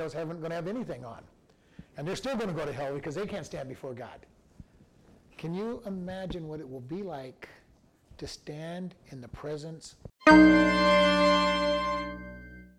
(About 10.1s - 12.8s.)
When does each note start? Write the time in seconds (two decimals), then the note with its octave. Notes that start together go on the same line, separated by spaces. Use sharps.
10.27 B1 D4 D#4 C6 G6 C7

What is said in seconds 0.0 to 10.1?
I was going to have anything on. And they're still going to go to hell because they can't stand before God. Can you imagine what it will be like to stand in the presence